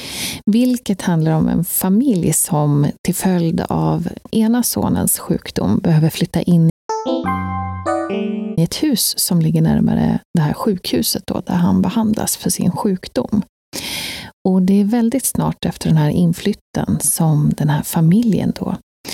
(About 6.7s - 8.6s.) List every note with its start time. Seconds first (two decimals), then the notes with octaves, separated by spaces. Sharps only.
6.89 A4
7.06 B3 C4 E4
7.24 F#2 G5 C6
7.86 E4 D5 D#5 F#5
8.10 G3 A3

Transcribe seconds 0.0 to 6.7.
Vilket handlar om en familj som till följd av ena sonens sjukdom behöver flytta in